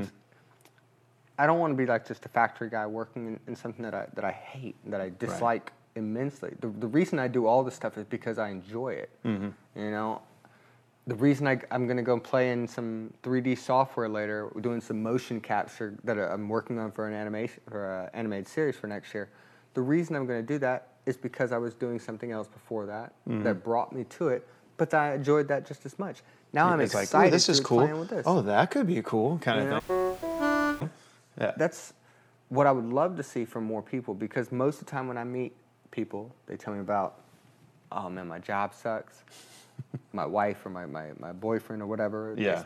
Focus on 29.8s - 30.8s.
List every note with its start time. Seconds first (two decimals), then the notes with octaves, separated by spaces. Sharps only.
29.89 F#3
30.22 E4
30.40 D4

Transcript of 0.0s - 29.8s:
It's, I don't want to be like just a factory guy working in, in something that I that I hate that I dislike immensely. The the reason I do all this stuff is because I enjoy it. Mm-hmm. You know, the reason I, I'm going to go play in some 3D software later, doing some motion capture that I'm working on for an animation for an animated series for next year. The reason I'm going to do that is because I was doing something else before that Mm-hmm. that brought me to it, but I enjoyed that just as much. Now I'm it's excited. like, oh, this is cool. With this. Oh, that could be cool, kind You of know?